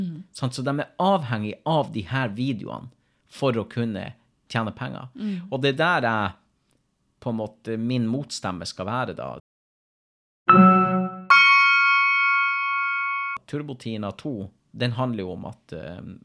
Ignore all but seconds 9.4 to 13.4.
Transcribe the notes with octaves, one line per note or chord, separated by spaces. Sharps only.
F#3 E6
C#6 F6 C#7